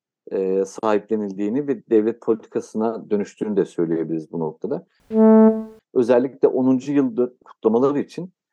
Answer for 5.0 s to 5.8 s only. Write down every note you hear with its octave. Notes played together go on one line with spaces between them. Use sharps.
A3